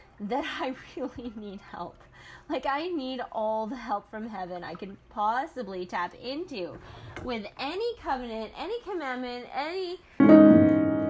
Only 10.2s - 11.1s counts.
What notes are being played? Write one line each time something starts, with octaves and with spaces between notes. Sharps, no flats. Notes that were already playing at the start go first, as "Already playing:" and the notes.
Already playing: G#2 E3 C#4
D#4
G#2 E3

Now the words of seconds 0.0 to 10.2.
that I really need help. Like, I need all the help from heaven I can possibly tap into with any covenant, any commandment, any